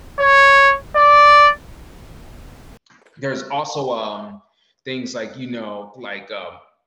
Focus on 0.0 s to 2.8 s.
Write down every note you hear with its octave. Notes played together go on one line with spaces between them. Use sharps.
C#5
D5